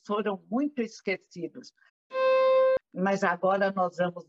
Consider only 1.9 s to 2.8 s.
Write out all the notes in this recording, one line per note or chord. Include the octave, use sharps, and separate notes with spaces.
C5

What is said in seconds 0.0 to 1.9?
foram muito esquecidos,